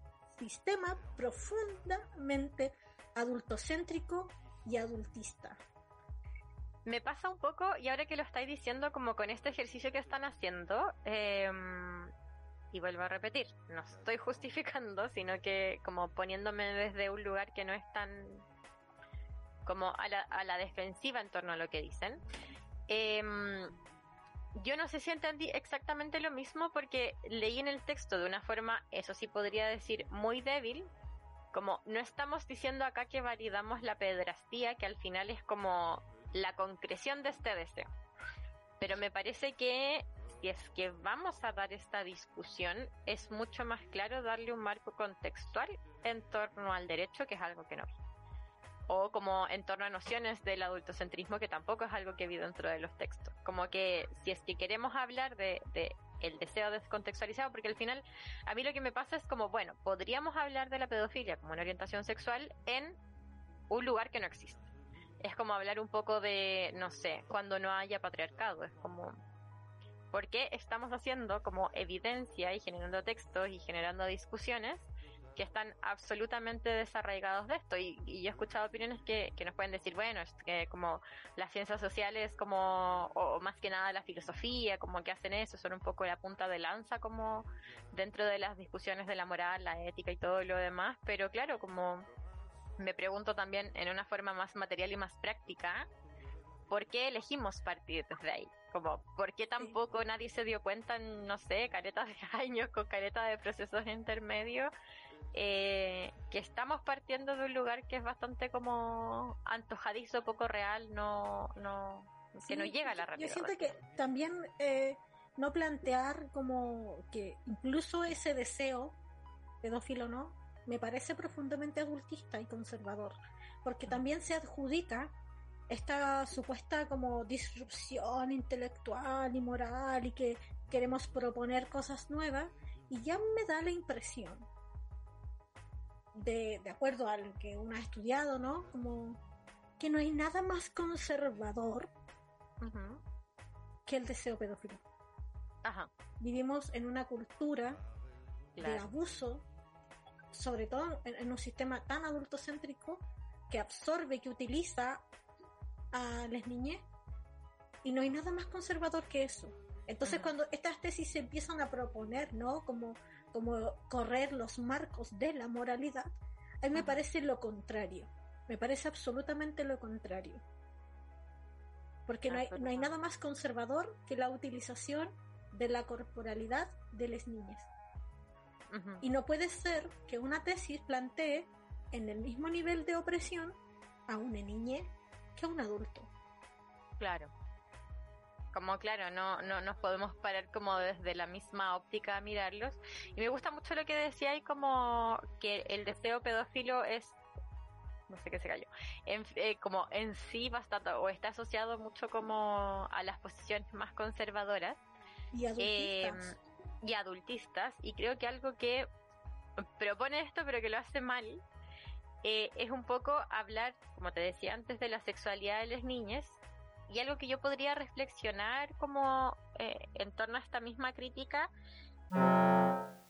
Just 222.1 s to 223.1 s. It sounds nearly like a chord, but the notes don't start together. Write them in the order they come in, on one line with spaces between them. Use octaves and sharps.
F#3 C3 F2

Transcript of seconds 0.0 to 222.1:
sistema profundamente adultocéntrico y adultista? Me pasa un poco, y ahora que lo estáis diciendo, como con este ejercicio que están haciendo, em, y vuelvo a repetir, no estoy justificando, sino que como poniéndome desde un lugar que no es tan como a la, a la defensiva en torno a lo que dicen. Em, yo no sé si entendí exactamente lo mismo porque leí en el texto de una forma, eso sí podría decir, muy débil, como no estamos diciendo acá que validamos la pedrastía, que al final es como la concreción de este deseo. Pero me parece que si es que vamos a dar esta discusión, es mucho más claro darle un marco contextual en torno al derecho, que es algo que no vi. O como en torno a nociones del adultocentrismo, que tampoco es algo que vi dentro de los textos. Como que si es que queremos hablar de, de el deseo descontextualizado, porque al final a mí lo que me pasa es como, bueno, podríamos hablar de la pedofilia como una orientación sexual en un lugar que no existe. Es como hablar un poco de, no sé, cuando no haya patriarcado, es como, ¿por qué estamos haciendo como evidencia y generando textos y generando discusiones que están absolutamente desarraigados de esto. Y, yo he escuchado opiniones que, que, nos pueden decir, bueno, es que como las ciencias sociales, como, o más que nada la filosofía, como que hacen eso, son un poco la punta de lanza como dentro de las discusiones de la moral, la ética y todo lo demás. Pero claro, como me pregunto también en una forma más material y más práctica, ¿por qué elegimos partir desde ahí? Como, ¿por qué tampoco nadie se dio cuenta en, no sé, caretas de años con caretas de procesos intermedios eh, que estamos partiendo de un lugar que es bastante como antojadizo, poco real, no, no, que no llega a la realidad. Yo siento que también eh, no plantear como que incluso ese deseo, pedófilo no, me parece profundamente adultista y conservador, porque también se adjudica esta supuesta como disrupción intelectual y moral y que queremos proponer cosas nuevas y ya me da la impresión de, de acuerdo al que uno ha estudiado, ¿no? Como que no hay nada más conservador que el deseo pedófilo. Ajá. Vivimos en una cultura de abuso, sobre todo en, en, un sistema tan adultocéntrico que absorbe, que utiliza a las niñas y no hay nada más conservador que eso. Entonces, cuando estas tesis se empiezan a proponer, ¿no? Como como correr los marcos de la moralidad, a mí me parece lo contrario. Me parece absolutamente lo contrario. Porque no hay, no hay nada más conservador que la utilización de la corporalidad de las niñas. Y no puede ser que una tesis plantee en el mismo nivel de opresión a una niña que a un adulto. Claro como claro, no, no nos podemos parar como desde la misma óptica a mirarlos. Y me gusta mucho lo que decía y como que el deseo pedófilo es no sé qué se cayó, en, eh, como en sí bastante, o está asociado mucho como a las posiciones más conservadoras y adultistas. Eh, y adultistas, y creo que algo que propone esto pero que lo hace mal, eh, es un poco hablar, como te decía antes, de la sexualidad de las niñas y algo que yo podría reflexionar como eh, en torno a esta misma crítica